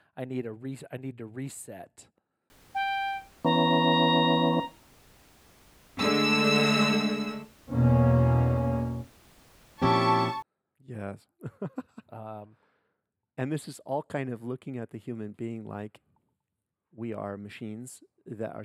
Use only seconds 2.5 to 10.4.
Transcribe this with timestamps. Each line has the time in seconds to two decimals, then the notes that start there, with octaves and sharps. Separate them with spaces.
2.75 G5
3.45 E3 B3 C#4 A#5
6.00 D3 G#3 A3 E6
7.71 E2 B2 A#3 C#4
9.82 A#2 F3 C4 C#4 E4 G4 A5 C#6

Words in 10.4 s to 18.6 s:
Yes. Um, And this is all kind of looking at the human being like we are machines that are